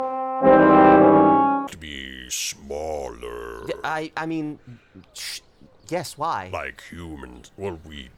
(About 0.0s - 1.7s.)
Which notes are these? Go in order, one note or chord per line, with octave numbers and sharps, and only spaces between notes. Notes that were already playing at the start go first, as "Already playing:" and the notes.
Already playing: C4
G#1 G#2 E3 G3 C4
C#4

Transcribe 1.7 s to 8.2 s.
to be smaller? I I mean sh- yes, why? like humans. Well, we